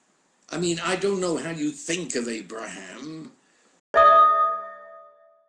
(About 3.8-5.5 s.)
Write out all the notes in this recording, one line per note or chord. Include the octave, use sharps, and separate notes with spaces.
D5 E5 D#6